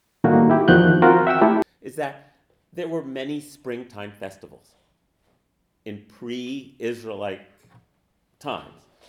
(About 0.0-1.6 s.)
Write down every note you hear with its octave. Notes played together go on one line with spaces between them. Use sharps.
A2 D#3 G3 A3 A#3 F#4
E4 G4
E2 D#3 F3 F#4 F#6 G6
C4 F4 F#4 A#4
E5 F#5 G5 E6
A3 E4 G4 A4